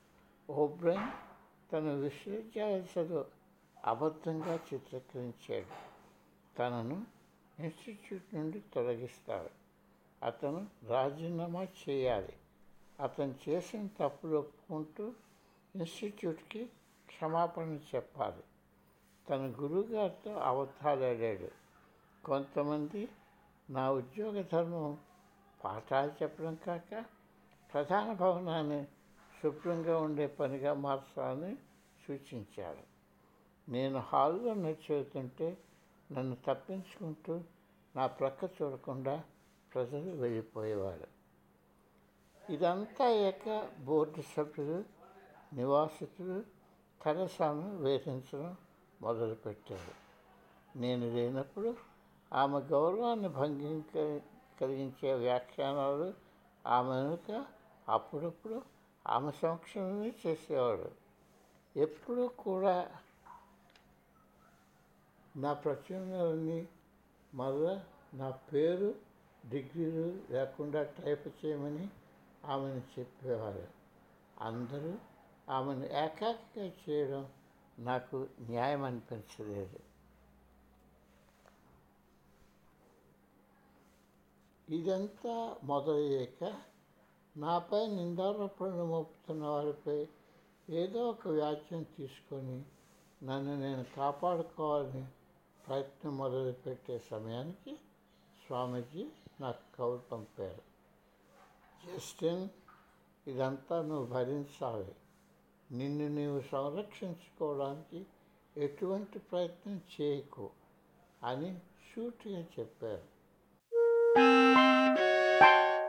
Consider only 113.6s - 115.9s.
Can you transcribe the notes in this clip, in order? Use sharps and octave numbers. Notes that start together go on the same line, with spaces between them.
A#4
C4 G#5 E6
D#5 C6
F#4 C#5
G5 A5 C6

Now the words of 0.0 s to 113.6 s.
ఓబ్రైన్ తన విశ్వవిద్యాలయలో అబద్ధంగా చిత్రీకరించాడు. తనను ఇన్స్టిట్యూట్ నుండి తొలగిస్తాడు. అతను రాజీనామా చేయాలి. అతను చేసిన తప్పులు ఒప్పుకుంటూ ఇన్స్టిట్యూట్కి క్షమాపణ చెప్పాలి. తన గురువుగారితో అబద్ధాలాడాడు. కొంతమంది నా ఉద్యోగ ధర్మం పాఠాలు చెప్పడం కాక ప్రధాన భవనాన్ని శుభ్రంగా ఉండే పనిగా మార్చాలని సూచించాడు నేను హాల్లో నడిచెళ్తుంటే నన్ను తప్పించుకుంటూ నా ప్రక్క చూడకుండా ప్రజలు వెళ్ళిపోయేవారు. ఇదంతా అయ్యాక బోర్డు సభ్యులు నివాసితులు తెరసాను వేధించడం మొదలుపెట్టారు. నేను లేనప్పుడు ఆమె గౌరవాన్ని భంగింక కలిగించే వ్యాఖ్యానాలు ఆమె వెనుక అప్పుడప్పుడు ఆమె సంక్షణమే చేసేవాడు. ఎప్పుడూ కూడా నా ప్రచురణలని మళ్ళా నా పేరు డిగ్రీలు లేకుండా టైప్ చేయమని ఆమెను చెప్పేవారు. అందరూ ఆమెను ఏకాకిగా చేయడం నాకు న్యాయం అనిపించలేదు ఇదంతా మొదలయ్యాక నాపై నిందారోపణలు మోపుతున్న వారిపై ఏదో ఒక వ్యాఖ్యం తీసుకొని నన్ను నేను కాపాడుకోవాలని ప్రయత్నం మొదలుపెట్టే సమయానికి స్వామీజీ నాకు కబురు పంపారు. జస్టిన్ ఇదంతా నువ్వు భరించాలి. నిన్ను నీవు సంరక్షించుకోవడానికి ఎటువంటి ప్రయత్నం చేయకు అని సూటిగా చెప్పారు.